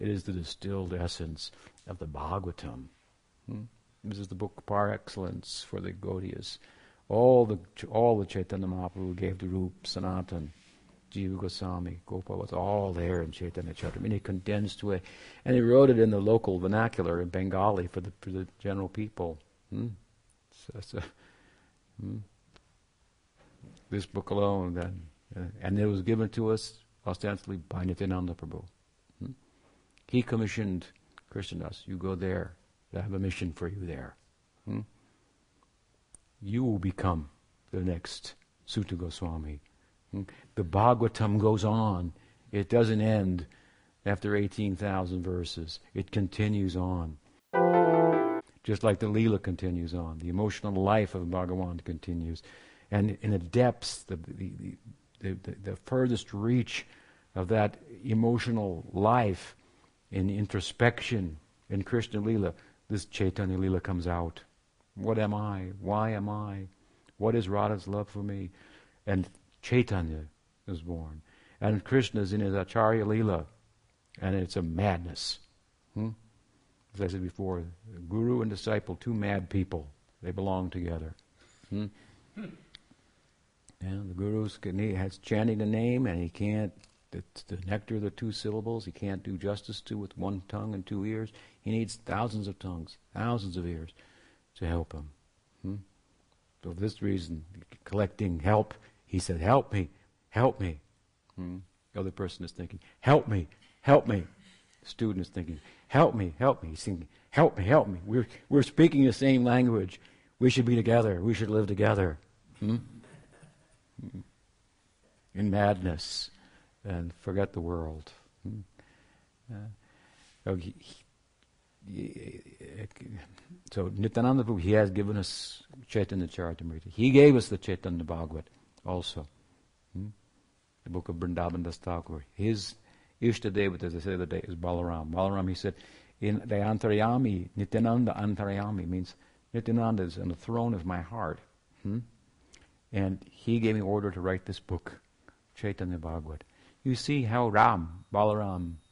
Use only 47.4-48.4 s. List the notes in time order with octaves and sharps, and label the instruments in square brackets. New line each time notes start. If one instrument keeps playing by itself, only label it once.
[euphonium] F3 [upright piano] G4 B4
[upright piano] F4 A4
[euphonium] E3
[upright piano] F4 A4
E4 G4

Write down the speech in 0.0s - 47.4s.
It is the distilled essence of the Bhagavatam. Hmm? This is the book par excellence for the Gaudiyas. All the all the Chaitanya Mahaprabhu gave to Rup, Sanatan, Jiva Goswami, Gopal was all there in Chaitanya Charitamrita. And he condensed away, and he wrote it in the local vernacular in Bengali for the for the general people. Hmm? So, so, hmm? This book alone, then, uh, and it was given to us ostensibly by Nityananda Prabhu. Hmm? He commissioned Krishnadas, you go there, I have a mission for you there. Hmm? You will become the next Suta Goswami. Hmm? The Bhagavatam goes on. It doesn't end after 18,000 verses. It continues on.